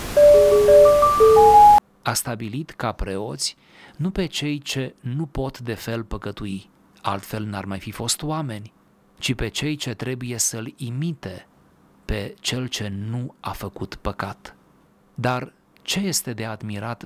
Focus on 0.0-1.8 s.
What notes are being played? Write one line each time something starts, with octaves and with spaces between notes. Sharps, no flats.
D5
G#4
G#4
D5
D6
D6
A4
G#5
G#5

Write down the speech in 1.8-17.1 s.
A stabilit ca preoți nu pe cei ce nu pot de fel păcătui, altfel n-ar mai fi fost oameni, ci pe cei ce trebuie să-l imite pe cel ce nu a făcut păcat. Dar ce este de admirat